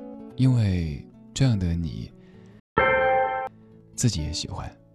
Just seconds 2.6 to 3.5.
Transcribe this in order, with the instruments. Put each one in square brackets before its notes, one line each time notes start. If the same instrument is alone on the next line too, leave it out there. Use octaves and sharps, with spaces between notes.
[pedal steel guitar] A4 C5 G5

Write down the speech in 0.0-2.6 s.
因为这样的你，